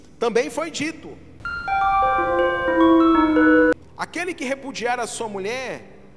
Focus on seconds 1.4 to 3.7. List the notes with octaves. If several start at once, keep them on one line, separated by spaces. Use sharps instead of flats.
F6
G5
D6
C5
F4
C5
E4
C#6
E6
D#4
B4